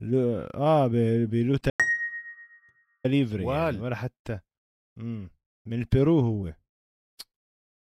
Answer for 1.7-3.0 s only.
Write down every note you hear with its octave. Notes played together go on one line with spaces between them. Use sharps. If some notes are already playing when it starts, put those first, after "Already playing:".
A#6